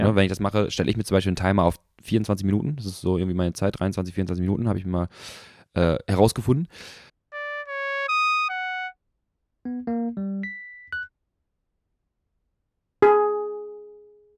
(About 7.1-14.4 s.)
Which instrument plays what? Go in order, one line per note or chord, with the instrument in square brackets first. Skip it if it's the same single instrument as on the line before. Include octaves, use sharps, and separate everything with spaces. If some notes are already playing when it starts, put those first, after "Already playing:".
[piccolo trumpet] D5
C#5
D#6
F#5
[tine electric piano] B3
A#3
G3
B6
F#6
[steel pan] G#4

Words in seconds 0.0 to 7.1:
Ne, wenn ich das mache, stelle ich mir zum Beispiel einen Timer auf 24 Minuten. Das ist so irgendwie meine Zeit, 23, 24 Minuten, habe ich mal äh, herausgefunden.